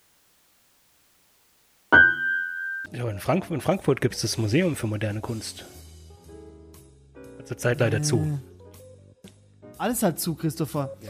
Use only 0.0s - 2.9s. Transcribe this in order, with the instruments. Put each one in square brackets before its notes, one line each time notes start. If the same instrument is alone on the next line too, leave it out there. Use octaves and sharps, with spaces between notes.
[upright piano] F#6 G6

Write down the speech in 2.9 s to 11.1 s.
Ja, in, Frank in Frankfurt gibt es das Museum für moderne Kunst. Zurzeit leider zu. Alles halt zu, Christopher.